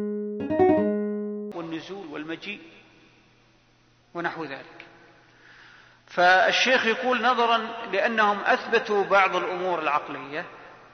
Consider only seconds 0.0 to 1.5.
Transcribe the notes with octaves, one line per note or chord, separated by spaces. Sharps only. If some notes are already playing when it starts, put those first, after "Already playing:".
Already playing: G#3
C#4
D#4
F#4
D#4
G#3